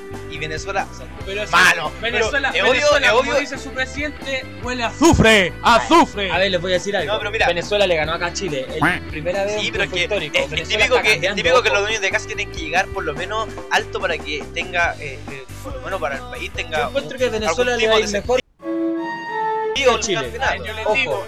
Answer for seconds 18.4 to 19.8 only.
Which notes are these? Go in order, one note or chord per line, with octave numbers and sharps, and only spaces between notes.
E4 C#5
A#5
A4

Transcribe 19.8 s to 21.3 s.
que a Chile. Yo les Ojo, digo,